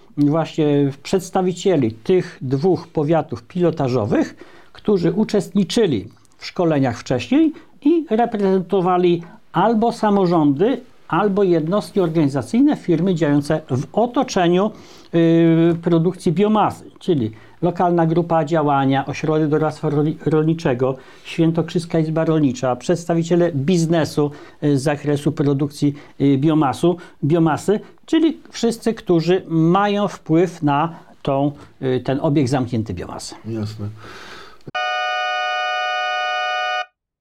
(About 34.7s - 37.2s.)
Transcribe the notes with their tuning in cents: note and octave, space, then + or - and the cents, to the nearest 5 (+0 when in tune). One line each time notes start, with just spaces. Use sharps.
D#5 -20 F#5 -10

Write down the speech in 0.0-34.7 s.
właśnie przedstawicieli tych dwóch powiatów pilotażowych, którzy uczestniczyli w szkoleniach wcześniej i reprezentowali albo samorządy, albo jednostki organizacyjne, firmy działające w otoczeniu y, produkcji biomasy, czyli lokalna grupa działania, ośrodek doradztwa rolniczego, Świętokrzyska Izba Rolnicza, przedstawiciele biznesu y, z zakresu produkcji y, biomasu, biomasy, czyli wszyscy, którzy mają wpływ na tą, ten obieg zamknięty biomasy. Jasne.